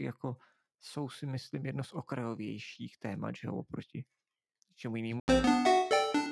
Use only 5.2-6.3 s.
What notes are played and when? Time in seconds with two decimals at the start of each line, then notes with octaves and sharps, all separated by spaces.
5.28 A1 C4 C5
5.44 B3 D4
5.65 F#4 E5 F#5
5.91 A4 D5 G5
6.14 D4